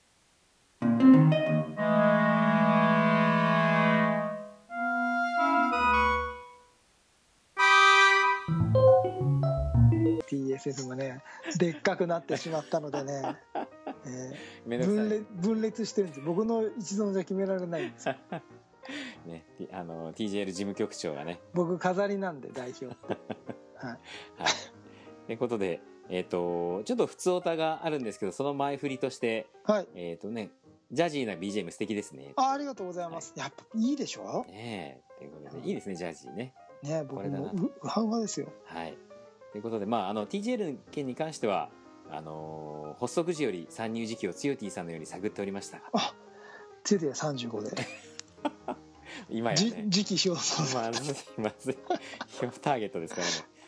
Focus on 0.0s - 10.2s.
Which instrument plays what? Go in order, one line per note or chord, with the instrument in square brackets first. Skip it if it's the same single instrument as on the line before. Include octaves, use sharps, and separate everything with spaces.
[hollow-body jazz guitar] A#2
C4
D#3
D#5
D#2
[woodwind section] E3 G#3 A3 D#5
[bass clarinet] B3 [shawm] F5
[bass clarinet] C#4 [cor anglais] E4
[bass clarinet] B3
[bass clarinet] D2 [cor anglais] B4 [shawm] D#6
[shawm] C#6
[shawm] G4 [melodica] B5 D#6
[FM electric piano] E3
A2
C5
F#5
F#4
C#3
E5
C#2
A#2
E4
A#4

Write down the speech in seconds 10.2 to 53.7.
TSS もね でっかくなってしまったのでね、えー分裂分裂してるんです。僕の一存じゃ決められないんですよ。ね、あの TJL 事務局長がね。僕飾りなんで代表って、はい、はい。ということでえっ、とちょっと普通オタがあるんですけどその前振りとしてはい、えっ、とね ジャジーな BGM 素敵ですね。あありがとうございます、やっぱいいでしょ？ねえということでい。いですねジャジーね。ね僕もううはうはですよはい ということでまああの TJL 件に関しては あのー発足時より参入時期をつよ T さんのように探っておりましたあ ついて35で、じ今やね時期表彰まずいまずいターゲットですからね